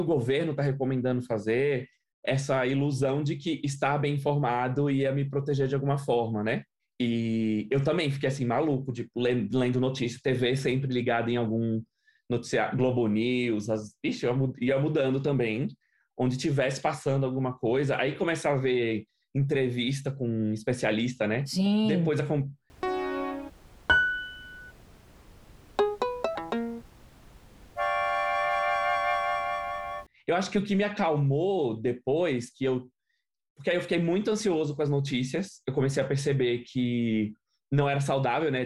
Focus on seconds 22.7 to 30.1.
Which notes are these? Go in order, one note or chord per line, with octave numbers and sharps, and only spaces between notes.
C#4 D#4 F#4
F#6
G#4
B4
E5
E3
A#3
D5 F5 G5 C#6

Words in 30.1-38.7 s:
eu acho que o que me acalmou depois, que eu. Porque aí eu fiquei muito ansioso com as notícias, eu comecei a perceber que não era saudável, né?